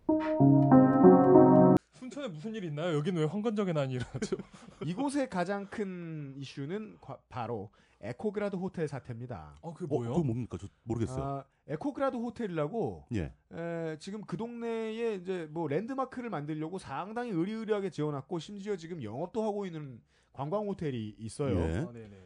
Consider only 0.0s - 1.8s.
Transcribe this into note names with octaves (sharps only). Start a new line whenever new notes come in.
D#4
C#3
C4
F#3
D#4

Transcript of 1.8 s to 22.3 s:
순천에 무슨 일이 있나요? 여기는 왜 황건적인 안이 일어나죠? 이곳의 가장 큰 이슈는 과- 바로 에코그라드 호텔 사태입니다. 어, 그게 어, 그거 뭡니까? 저 모르겠어요. 아, 에코그라드 호텔이라고 예. 에, 지금 그 동네에 이제 뭐 랜드마크를 만들려고 상당히 의리의리하게 지어놨고 심지어 지금 영업도 하고 있는 관광 호텔이 있어요. 예. 아, 네네.